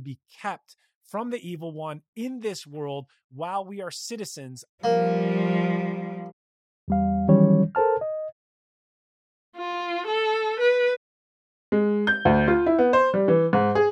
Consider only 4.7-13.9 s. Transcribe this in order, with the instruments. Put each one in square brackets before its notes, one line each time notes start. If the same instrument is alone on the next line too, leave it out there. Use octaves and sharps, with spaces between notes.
[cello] F3 G3 [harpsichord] A#3
[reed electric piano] E2 G3 F5
D#3 E3 F#3 G3 C#4 C#5
A4 A#4 C5 A5 F6
D#5
[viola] F4
A4
B4
[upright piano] G#3
G6
D2
F4
E4
B3
C5
G3
E3
G#2
G#4